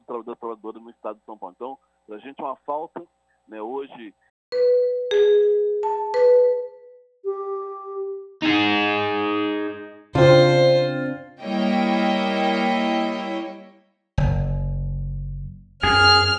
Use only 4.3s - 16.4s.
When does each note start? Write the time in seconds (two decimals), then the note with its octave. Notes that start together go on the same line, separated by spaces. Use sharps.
4.52 B4
5.11 G#4
5.83 A5
6.14 B4
7.25 G4
8.43 D#4 G#4
10.15 C#3 C4 D4 F4 C5
11.41 G3 A#3 E4 C#5 D#5 G5
14.18 F#1
15.83 F#2 G#4 F6